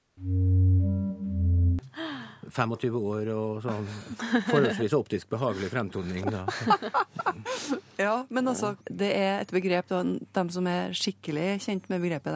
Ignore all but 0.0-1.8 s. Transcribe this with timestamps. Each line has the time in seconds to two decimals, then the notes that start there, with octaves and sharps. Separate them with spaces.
0.19 F#2
0.82 G3
1.26 F2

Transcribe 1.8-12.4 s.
25 år og sånn forholdsvis optisk behagelig fremtoning. Da. ja, men altså, det er et begrep da, De som er skikkelig kjent med begrepet,